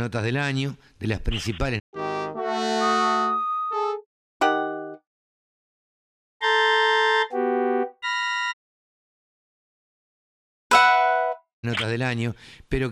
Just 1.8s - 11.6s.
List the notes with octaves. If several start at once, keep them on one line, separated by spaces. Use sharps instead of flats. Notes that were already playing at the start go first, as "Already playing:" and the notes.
G#1 D#3 G4
A3 F#4
D#6
G#4 A4
D#3 G4 F#5
A4 A#5 C6 G6 A6
B3 F#4 G4
B5 F6 A#6
B4 E5 F#5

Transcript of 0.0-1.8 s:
notas del año, de las principales